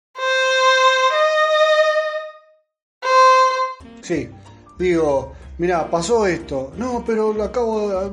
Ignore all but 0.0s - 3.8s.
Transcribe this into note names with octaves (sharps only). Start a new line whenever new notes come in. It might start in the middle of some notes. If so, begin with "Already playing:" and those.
C5
D#5
C5